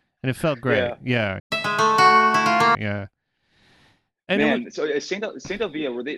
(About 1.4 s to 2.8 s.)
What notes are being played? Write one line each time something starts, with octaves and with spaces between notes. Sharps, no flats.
E5
G#3
A3
F#4
E4
F4
A#3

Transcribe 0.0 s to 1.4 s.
and it felt great yeah Yeah.